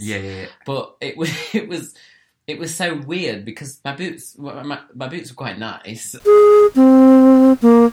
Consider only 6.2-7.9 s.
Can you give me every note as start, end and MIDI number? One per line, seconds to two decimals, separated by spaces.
6.26 6.66 68
6.76 7.53 60
7.62 7.85 58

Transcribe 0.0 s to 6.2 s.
Yeah, yeah, yeah. But it was it was it was so weird because my boots well, my, my boots were quite nice.